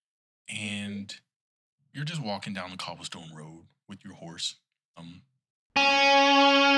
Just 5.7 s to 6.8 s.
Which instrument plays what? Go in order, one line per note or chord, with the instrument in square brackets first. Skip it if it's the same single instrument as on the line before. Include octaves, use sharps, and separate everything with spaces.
[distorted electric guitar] C#4